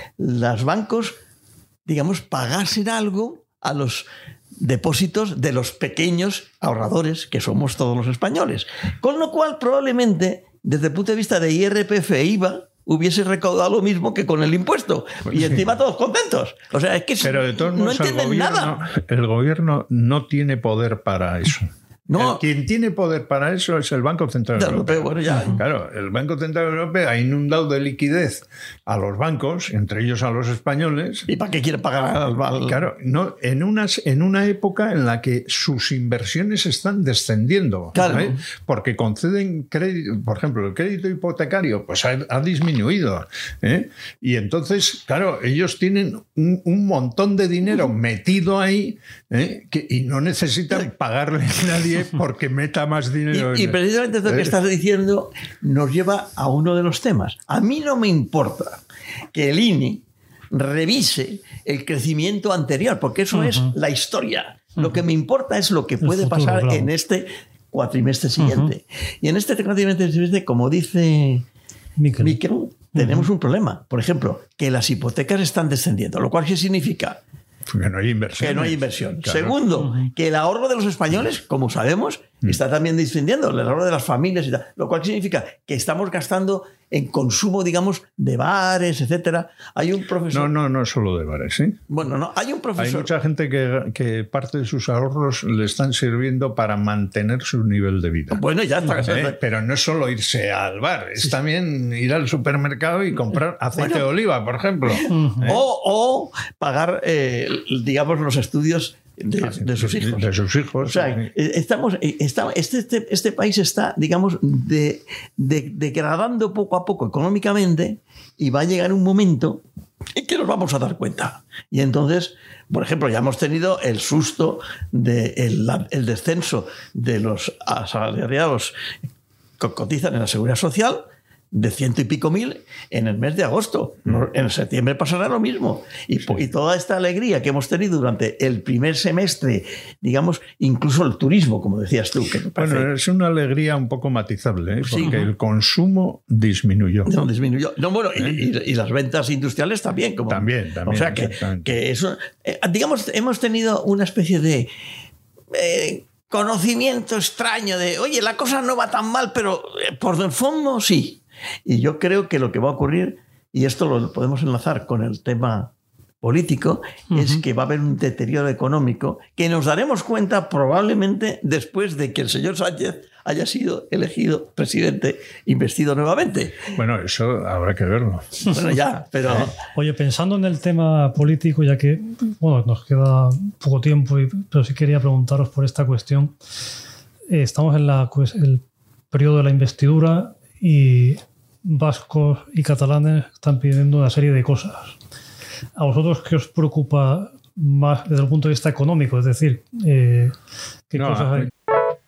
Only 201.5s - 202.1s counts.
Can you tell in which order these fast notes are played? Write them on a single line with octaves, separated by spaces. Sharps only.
A4 C#5 E5 B4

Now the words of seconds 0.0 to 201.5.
los bancos, digamos, pagasen algo a los depósitos de los pequeños ahorradores que somos todos los españoles? Con lo cual, probablemente, desde el punto de vista de IRPF e IVA, hubiese recaudado lo mismo que con el impuesto. y encima todos contentos. O sea, es que Pero de todos no modos, el entienden gobierno, nada. el gobierno no tiene poder para eso. No. El- quien tiene poder para eso es el Banco Central Europeo. europeo, bueno, ya. Claro, el Banco Central Europeo ha inundado de liquidez a los bancos, entre ellos a los españoles. ¿Y para qué quiere pagar al, al- Claro, no, en, unas, en una época en la que sus inversiones están descendiendo. Claro. ¿eh? Porque conceden crédito, por ejemplo, el crédito hipotecario pues ha, ha disminuido. ¿eh? Y entonces, claro, ellos tienen un, un montón de dinero metido ahí ¿eh? que, y no necesitan pagarle a nadie porque meta más dinero. Y, y en- precisamente lo que estás diciendo nos lleva a uno de los temas. A mí no me importa que el INE revise el crecimiento anterior, porque eso es la historia. Lo que me importa es lo que puede futuro, pasar claro. en este cuatrimestre siguiente. Y en este cuatrimestre siguiente, como dice Miquel. Miquel, tenemos un problema. Por ejemplo, que las hipotecas están descendiendo, lo cual ¿qué significa? Que no hay inversión. que no hay inversión. Claro. Segundo, que el ahorro de los españoles, como sabemos. Está también descendiendo, el ahorro de las familias y tal, lo cual significa que estamos gastando en consumo, digamos, de bares, etcétera. Hay un No, profesor, no, no solo de bares, ¿sí? bueno, no, hay un Hay profesor, mucha gente que, que parte de sus ahorros le están sirviendo para mantener su nivel de vida. bueno, ya está. ¿Eh? Pero no es solo irse al bar, es también ir al supermercado y comprar aceite de oliva, por ejemplo. o, o pagar, eh, digamos, los estudios de, de sus hijos. De sus hijos. O sea, eh, estamos, eh, está- este, este, este país está, digamos, de- de- degradando poco a poco económicamente y va a llegar un momento en que nos vamos a dar cuenta. Y entonces, por ejemplo, ya hemos tenido el susto del de el descenso de los asalariados que cotizan en la seguridad social de ciento y pico mil en el mes de agosto. En septiembre pasará lo mismo. Y, toda esta alegría que hemos tenido durante el primer semestre, digamos, incluso el turismo, como decías tú, que parece- Bueno, es una alegría un poco matizable, ¿eh? Sí. porque el consumo disminuyó. no disminuyó. No, bueno, y, y- y las ventas industriales también. Como, También, también, O sea que, que eso, eh, digamos, hemos tenido una especie de eh, conocimiento extraño de, oye, la cosa no va tan mal, pero eh, por el fondo sí. Y yo creo que lo que va a ocurrir, y esto lo podemos enlazar con el tema político, es que va a haber un deterioro económico que nos daremos cuenta probablemente después de que el señor Sánchez haya sido elegido presidente, investido nuevamente. Bueno, eso habrá que verlo. Bueno, ya, pero... Oye, pensando en el tema político, ya que bueno, nos queda poco tiempo, y- pero sí quería preguntaros por esta cuestión. Eh, estamos en la, pues, el periodo de la investidura y vascos y catalanes están pidiendo una serie de cosas. ¿A vosotros qué os preocupa más desde el punto de vista económico? Es decir, eh, ¿qué No, cosas hay?